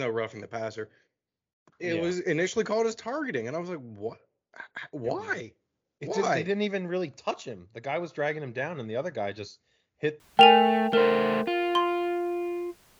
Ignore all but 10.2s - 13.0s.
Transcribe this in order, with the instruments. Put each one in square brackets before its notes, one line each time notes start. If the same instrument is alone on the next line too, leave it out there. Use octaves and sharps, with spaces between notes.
[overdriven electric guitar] A3 [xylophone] A#4 G#5 [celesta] G5 F7
[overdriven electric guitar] A3 C5 [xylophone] A#4
[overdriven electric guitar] F4
[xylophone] C6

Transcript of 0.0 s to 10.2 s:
no roughing the passer. It Yeah. was initially called as targeting, and I was like, what? Why? It Why? they didn't even really touch him. The guy was dragging him down, and the other guy just hit